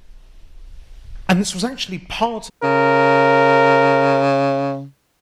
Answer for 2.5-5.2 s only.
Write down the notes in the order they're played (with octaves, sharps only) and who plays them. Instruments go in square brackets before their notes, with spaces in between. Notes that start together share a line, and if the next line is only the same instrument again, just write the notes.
[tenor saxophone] C#3 [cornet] A#4